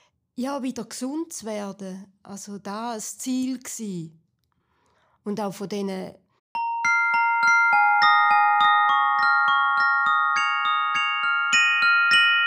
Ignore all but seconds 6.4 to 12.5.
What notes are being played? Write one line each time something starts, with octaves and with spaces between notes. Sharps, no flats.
A#5
F6 C7
A#5
F6 C7
G#5
D#6 A#6
G#5
D#6 A#6
C#6
F6 A#6
C#6
F6 A#6
D#6
G#6 C#7 F7
D#6
G#6 C#7 F7
F6
A#6 D#7 F#7
F6
A#6 D#7 F#7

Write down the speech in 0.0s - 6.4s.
ja, wieder gesund zu werden. Also da das Ziel gewesen. Und auch von den